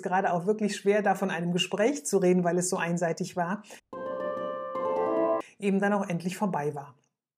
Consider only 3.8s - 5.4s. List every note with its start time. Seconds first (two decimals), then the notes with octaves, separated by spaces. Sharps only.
3.93 C5
4.06 D5
4.20 D5
4.37 D5
4.75 C5
4.85 A4
4.96 G4
5.06 E4
5.16 E4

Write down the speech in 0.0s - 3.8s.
gerade auch wirklich schwer, da von einem Gespräch zu reden, weil es so einseitig war,